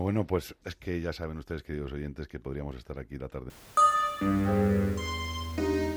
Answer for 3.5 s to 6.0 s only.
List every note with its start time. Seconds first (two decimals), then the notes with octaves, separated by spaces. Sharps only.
3.77 D5 D#6
4.21 B1 G2
4.45 E2 G#4 C5 G5
4.97 C6
5.58 G#3 D4 D#4 G4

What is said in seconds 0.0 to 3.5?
Bueno, pues es que ya saben ustedes, queridos oyentes, que podríamos estar aquí la tarde